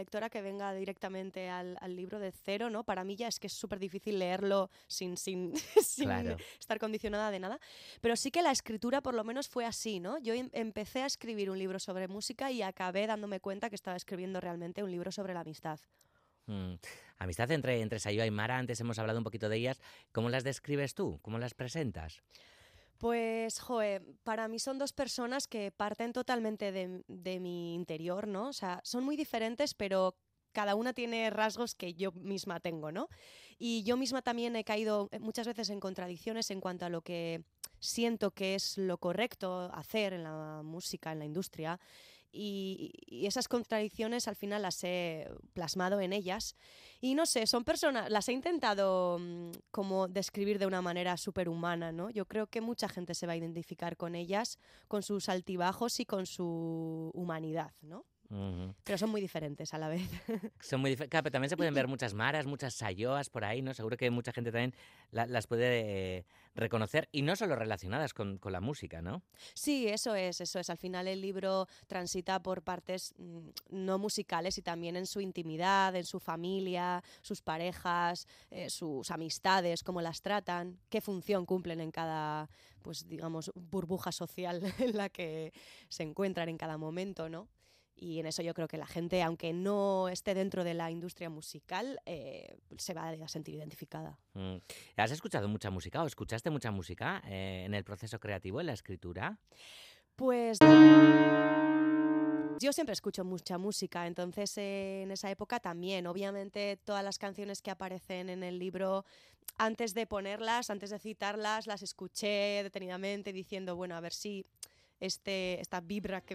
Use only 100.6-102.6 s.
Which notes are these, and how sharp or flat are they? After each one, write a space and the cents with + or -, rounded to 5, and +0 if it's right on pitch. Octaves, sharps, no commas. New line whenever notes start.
D3 +0 D#4 +0